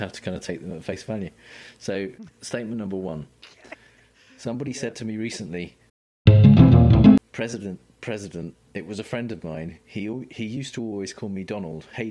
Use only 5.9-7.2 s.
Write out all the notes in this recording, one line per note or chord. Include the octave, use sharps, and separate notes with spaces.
G#2
C#3 G#3
A1 B2 E3 C4
D#2 A#2
C#2 A2
G#3 A3 C4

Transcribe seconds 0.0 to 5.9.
have to kind of take them at face value. So, statement number one: Somebody said to me recently,